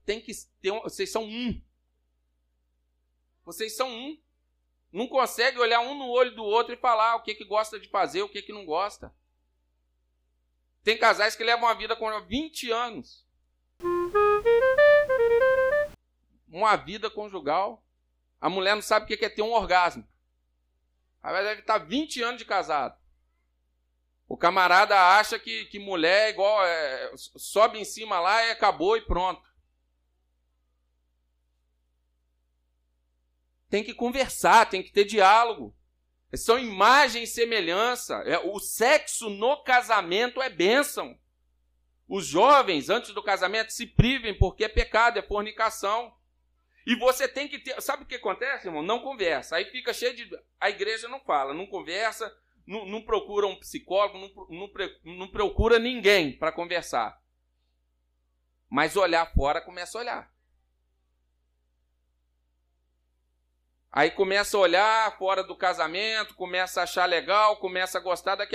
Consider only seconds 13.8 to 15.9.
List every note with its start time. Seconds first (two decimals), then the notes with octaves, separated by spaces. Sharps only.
13.83 F4
14.14 G#4
14.45 A#4
14.61 C5
14.78 D5
15.09 C5
15.18 A#4
15.29 A#4
15.40 C5
15.56 C5
15.71 D5